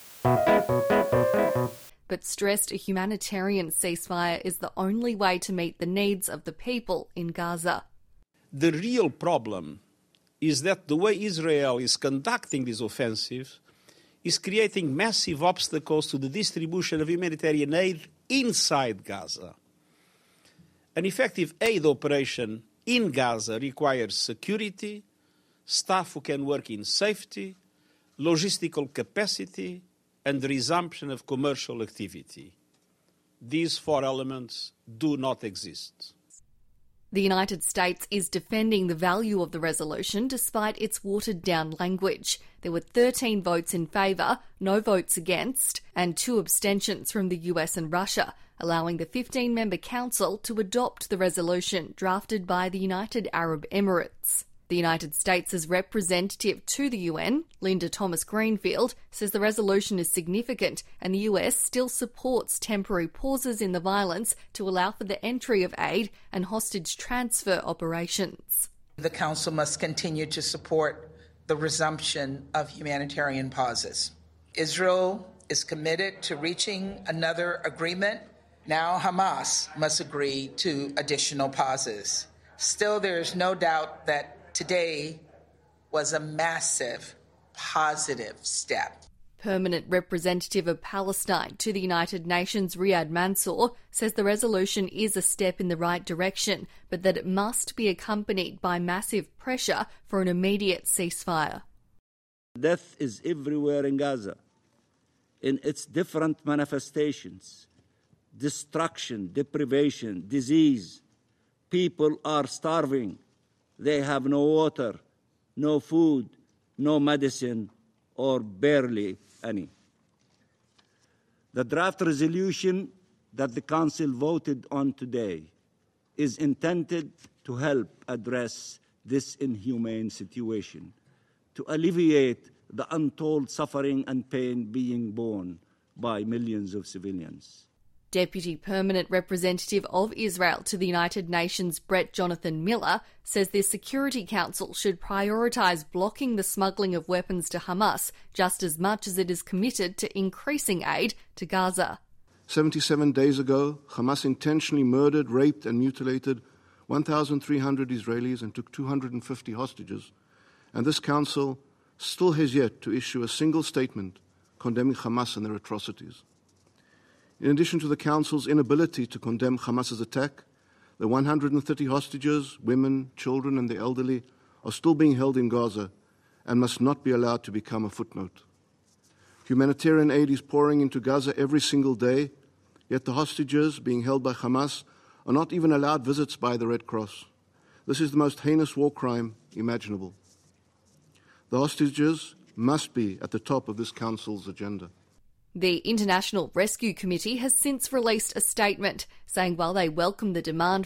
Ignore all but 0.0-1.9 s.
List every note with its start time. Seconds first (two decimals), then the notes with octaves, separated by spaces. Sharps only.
0.25 B2 E5 F#5
0.36 D#5 F5
0.46 G#3 B3 E4 D#5 F5
0.69 B2 C#5
0.90 G#3 B3 E4
1.12 B2 C5 D5
1.34 G#3 B3 E4
1.55 B2